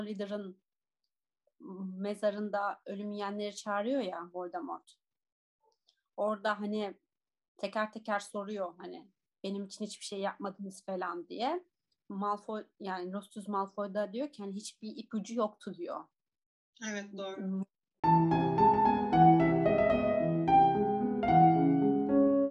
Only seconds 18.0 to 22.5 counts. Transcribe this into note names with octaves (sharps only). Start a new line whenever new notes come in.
E3 A5
C3 G#5
G#3 A5
A5
B3 G#5
E3 F#5
C3 E5
G#3 D#5
E5
B3 D#5
E3
C3 G5
G#3
B3
F5
E3 F#5
C#3
G#3
C#4